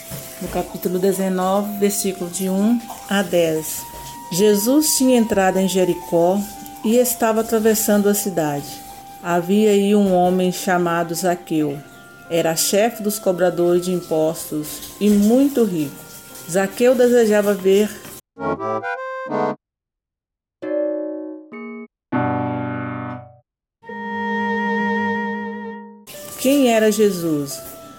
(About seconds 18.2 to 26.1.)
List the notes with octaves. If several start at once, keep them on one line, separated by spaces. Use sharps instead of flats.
F2 D#3 A3 C#4 A#4
A2 E4 G4
B4 F5 G5
C5
D3 G#3 A3 B3 D4 D#4
D#4 F#4 C#5 D5
A#3 G#4 C#7
G2 B2
G#3 A#4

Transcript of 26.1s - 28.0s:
quem era Jesus